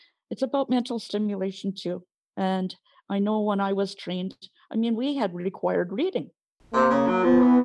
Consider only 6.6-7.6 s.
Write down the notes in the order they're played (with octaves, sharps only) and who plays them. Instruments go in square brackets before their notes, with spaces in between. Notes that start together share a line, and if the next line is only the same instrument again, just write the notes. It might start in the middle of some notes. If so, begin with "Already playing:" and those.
[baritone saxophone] C3 [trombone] A#3
[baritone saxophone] C#3
F#3
[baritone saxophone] F3 [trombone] B3
[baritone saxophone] E3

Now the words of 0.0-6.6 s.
It's about mental stimulation too. And i know when i was trained i mean we had required reading